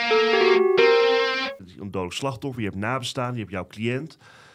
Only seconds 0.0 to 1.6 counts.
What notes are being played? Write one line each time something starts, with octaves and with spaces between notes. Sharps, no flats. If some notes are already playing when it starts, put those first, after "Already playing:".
Already playing: A#3
A4
G4
F#4
G4
C4 A#4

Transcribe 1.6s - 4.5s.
een dodelijk slachtoffer. Je hebt nabestaan, je hebt jouw cliënt.